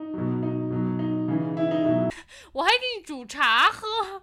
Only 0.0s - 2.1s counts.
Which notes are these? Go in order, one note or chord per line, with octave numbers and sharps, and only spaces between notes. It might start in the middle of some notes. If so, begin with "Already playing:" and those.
Already playing: D#4
B2 F#3
D#4
B2 F#3
D#4
C#3 E3
E4
D#4
B2 F#3 E4